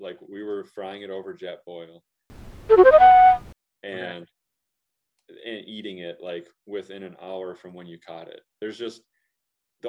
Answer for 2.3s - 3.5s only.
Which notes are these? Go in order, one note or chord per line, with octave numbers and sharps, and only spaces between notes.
A4
F#4
C5
D#5
F#5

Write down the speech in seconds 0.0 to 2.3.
like we were frying it over Jetboil